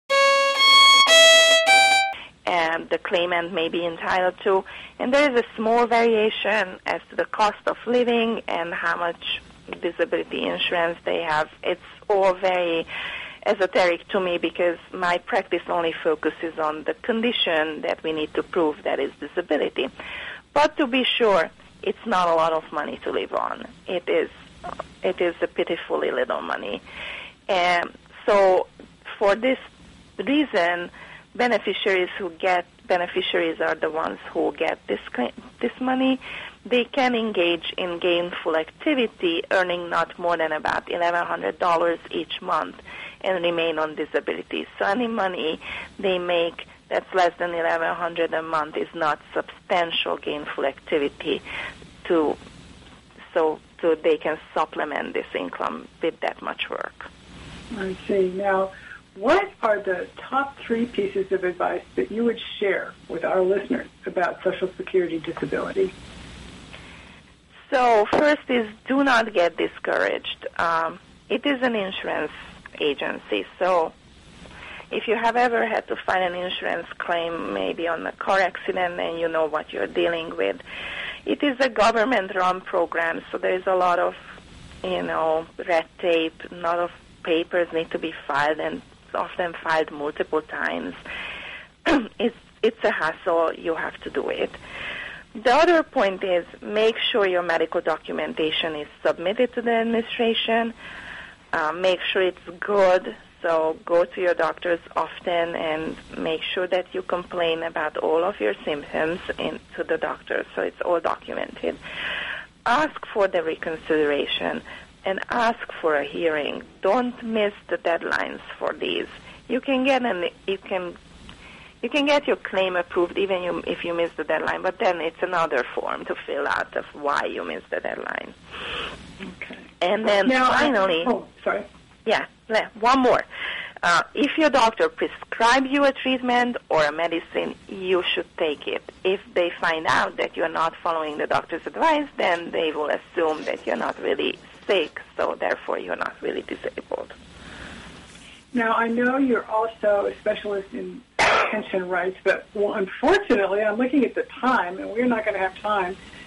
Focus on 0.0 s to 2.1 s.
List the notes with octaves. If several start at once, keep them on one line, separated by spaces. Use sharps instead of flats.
C#5
C#6
E5
G5